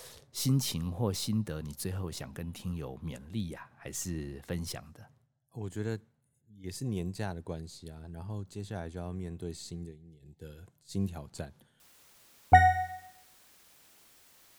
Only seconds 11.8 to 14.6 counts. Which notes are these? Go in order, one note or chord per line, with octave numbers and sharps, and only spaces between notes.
F2 F#5 A#6